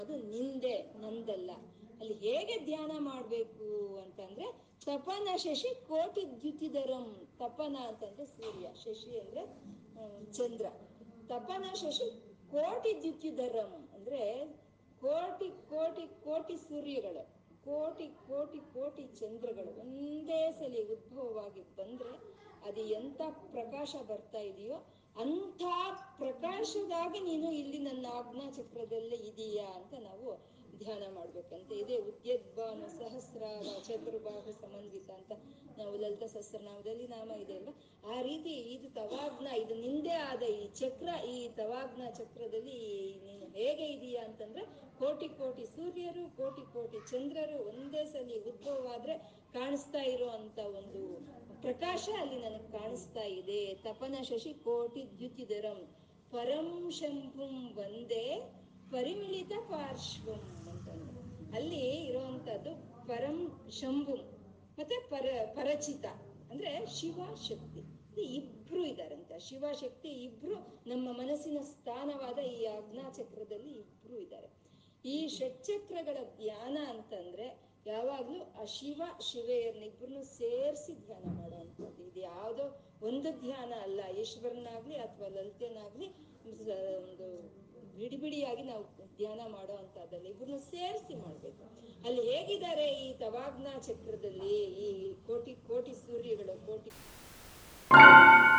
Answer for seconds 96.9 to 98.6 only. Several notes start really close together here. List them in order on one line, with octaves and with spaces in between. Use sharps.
C6 F6 A5 C#7 F#6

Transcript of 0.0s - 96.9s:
ಅದು ನಿಂದೆ ನಂದಲ್ಲ. ಅಲ್ಲಿ ಹೇಗೆ ಧ್ಯಾನ ಮಾಡ್ಬೇಕು ಅಂತಂದ್ರೆ ತಪನ ಶಶಿ ಕೋಟಿ ದ್ಯುತಿಧರಂ ತಪನ ಅಂತಂದ್ರೆ ಸೂರ್ಯ, ಶಶಿ ಅಂದ್ರೆ ಚಂದ್ರ. ತಪನ ಶಶಿ ಕೋಟಿ ದ್ಯುತಿಧರಂ ಅಂದ್ರೆ ಕೋಟಿ ಕೋಟಿ ಕೋಟಿ ಸೂರ್ಯಗಳು, ಕೋಟಿ ಕೋಟಿ ಕೋಟಿ ಚಂದ್ರಗಳು ಒಂದೇ ಸಲ ಉದ್ಭವವಾಗಿ ಬಂದ್ರೆ ಅದು ಎಂತ ಪ್ರಕಾಶ ಬರ್ತಾ ಇದೆಯೋ ಅಂಥ ಪ್ರಕಾಶದಾಗಿ ನೀನು ಇಲ್ಲಿ ನನ್ನ ಆಜ್ಞಾ ಚಕ್ರದಲ್ಲೇ ಇದೀಯಾ ಅಂತ ನಾವು ಧ್ಯಾನ ಮಾಡ್ಬೇಕಂತ. ಇದೇ ಉದ್ಯದ್ಭಾನು, ಸಹಸ್ರಾರ ಚತುರ್ಭಾಗ ಸಮನ್ವಿತ ಅಂತ ನಾವು ಲಲಿತ ಸಹಸ್ರನಾಮದಲ್ಲಿ ನಾಮ ಇದೆ ಅಲ್ವಾ? ಆ ರೀತಿ ಇದು ತವಾಗ್ನ ಇದು ನಿಂದೆ ಆದ ಈ ಚಕ್ರ, ಈ ತವಾಗ್ನ ಚಕ್ರದಲ್ಲಿ ನೀನು ಹೇಗೆ ಇದೀಯಾ ಅಂತಂದ್ರೆ ಕೋಟಿ ಕೋಟಿ ಸೂರ್ಯರು, ಕೋಟಿ ಕೋಟಿ ಚಂದ್ರರು ಒಂದೇ ಸಲಿ ಉದ್ಭವವಾದ್ರೆ ಕಾಣಿಸ್ತಾ ಇರುವಂತ ಒಂದು ಪ್ರಕಾಶ ಅಲ್ಲಿ ನನಗೆ ಕಾಣಿಸ್ತಾ ಇದೆ. ತಪನ ಶಶಿ ಕೋಟಿ ದ್ಯುತಿಧರಂ. ಪರಂ ಶಂಭುಂ ಒಂದೇ ಪರಿಮಿಳಿತ ಪಾರ್ಶ್ವಂ ಅಂತಂದ್ರೆ. ಅಲ್ಲಿ ಇರುವಂತದ್ದು ಪರಂ ಶಂಭು, ಮತ್ತೆ ಪರ, ಪರಚಿತ, ಅಂದ್ರೆ ಶಿವಶಕ್ತಿ. ಇಬ್ರು ಇದಾರಂತ ಶಿವಶಕ್ತಿ ಇಬ್ರು ನಮ್ಮ ಮನಸ್ಸಿನ ಸ್ಥಾನವಾದ ಈ ಆಜ್ಞಾ ಚಕ್ರದಲ್ಲಿ ಇಬ್ರು ಇದ್ದಾರೆ. ಈ ಷಟ್ಚಕ್ರಗಳ ಧ್ಯಾನ ಅಂತಂದ್ರೆ ಯಾವಾಗ್ಲೂ ಆ ಶಿವ ಶಿವೆಯನ್ನಿಬ್ರು ಸೇರಿಸಿ ಧ್ಯಾನ ಮಾಡುವಂಥದ್ದು. ಇದು ಯಾವುದೋ ಒಂದು ಧ್ಯಾನ ಅಲ್ಲ. ಈಶ್ವರನಾಗ್ಲಿ ಅಥವಾ ಲಲಿತೆನಾಗ್ಲಿ ಒಂದು ಬಿಡಿ ಬಿಡಿಯಾಗಿ ನಾವು ಧ್ಯಾನ ಮಾಡೋ ಅಂತದ್ದಲ್ಲ ಇವ್ರನ್ನ ಸೇರಿಸಿ ಮಾಡ್ಬೇಕು. ಅಲ್ಲಿ ಹೇಗಿದ್ದಾರೆ ಈ ತವಾಗ್ನ ಚಕ್ರದಲ್ಲಿ ಈ ಕೋಟಿ ಕೋಟಿ ಸೂರ್ಯಗಳು, ಕೋಟಿ